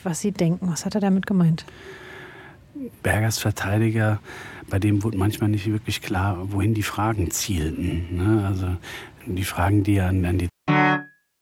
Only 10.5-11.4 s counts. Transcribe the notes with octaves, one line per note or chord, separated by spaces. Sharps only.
D3 F#3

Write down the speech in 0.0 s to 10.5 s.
was sie denken. Was hat er damit gemeint? Bergers Verteidiger bei dem wurde manchmal nicht wirklich klar, wohin die Fragen zielten. Ne? Also die Fragen, die er an, an, die